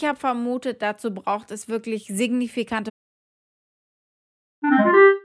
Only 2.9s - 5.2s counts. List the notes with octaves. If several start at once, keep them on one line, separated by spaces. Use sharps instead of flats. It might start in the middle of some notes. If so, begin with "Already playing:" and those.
D4
C4
G#3
F4
G4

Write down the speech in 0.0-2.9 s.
habe vermutet, dazu braucht es wirklich signifikante